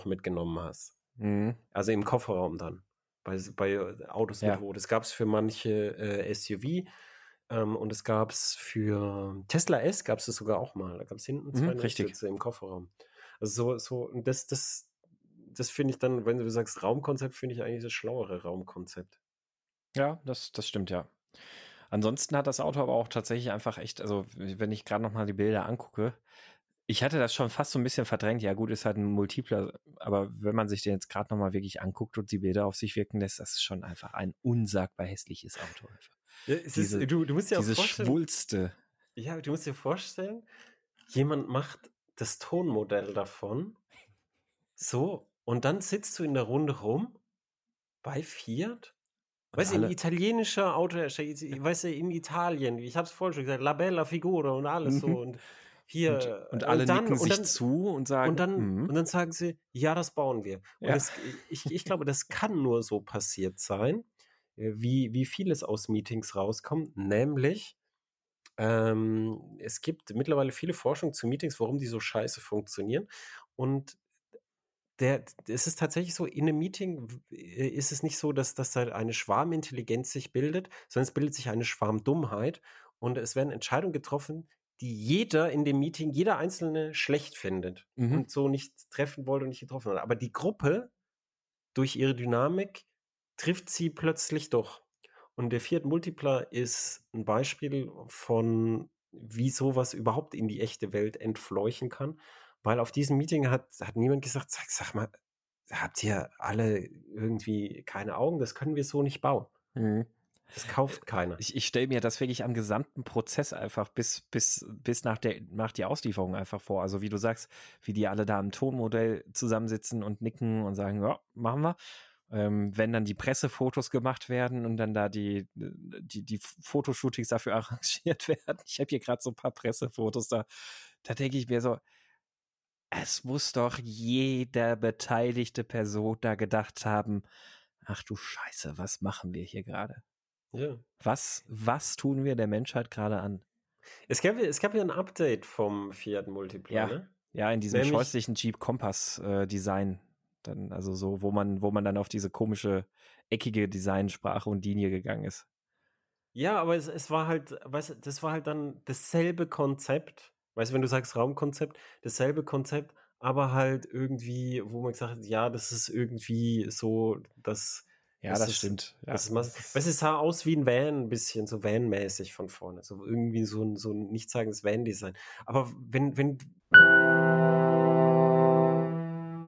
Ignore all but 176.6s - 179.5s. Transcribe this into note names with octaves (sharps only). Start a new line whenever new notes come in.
C3 E3 F#6